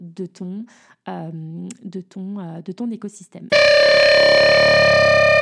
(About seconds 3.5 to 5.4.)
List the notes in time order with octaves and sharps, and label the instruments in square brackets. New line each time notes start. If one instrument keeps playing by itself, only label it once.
[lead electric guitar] D5 D#5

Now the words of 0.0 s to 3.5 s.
de ton, de ton, de ton écosystème,